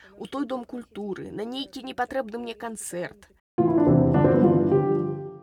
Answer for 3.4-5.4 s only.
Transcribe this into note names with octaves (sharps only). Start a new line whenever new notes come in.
A2 E3 F4
E4
D4
E2 C3 E3 C4
G2 D3 F3 D4
C4
B3
G2 E3 F4
D3 F3 G4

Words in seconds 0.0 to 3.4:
у той дом культуры на нейкі непатрэбны мне канцэрт.